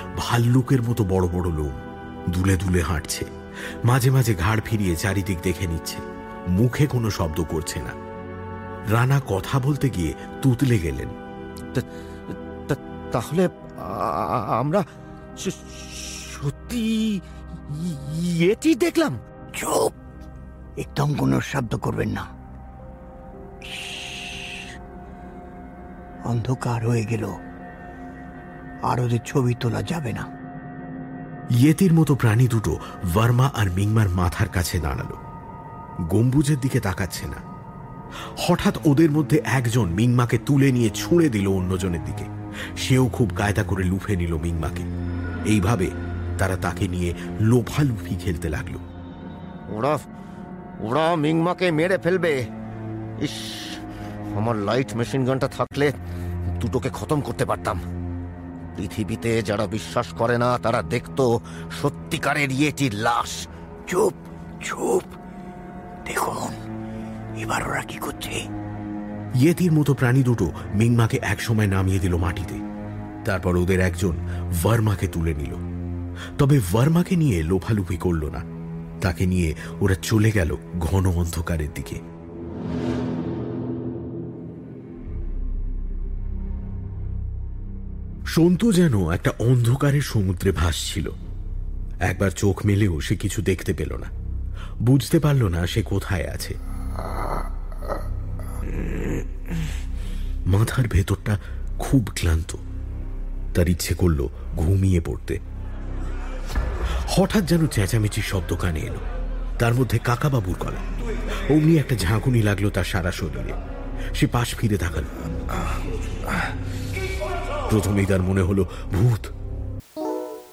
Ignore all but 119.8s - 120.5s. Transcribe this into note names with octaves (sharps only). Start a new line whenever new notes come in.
D#4 F#4 A4 B4